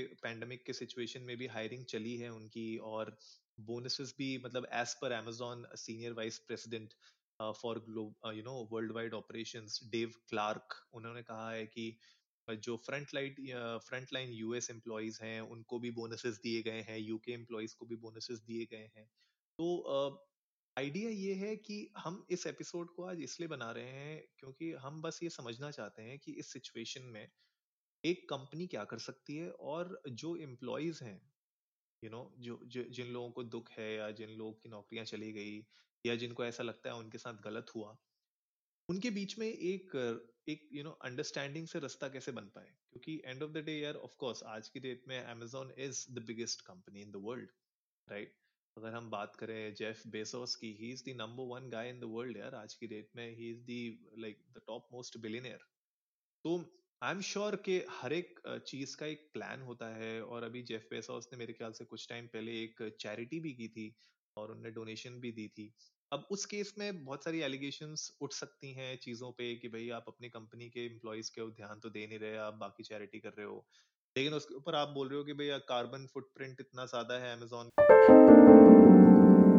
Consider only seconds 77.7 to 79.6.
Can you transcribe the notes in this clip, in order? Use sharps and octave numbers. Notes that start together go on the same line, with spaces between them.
D5
A4 C5
C4 D#4
A#3 D4
A3 C4
G3 A#3
F#3 A3
F#3 A3
F#3
G3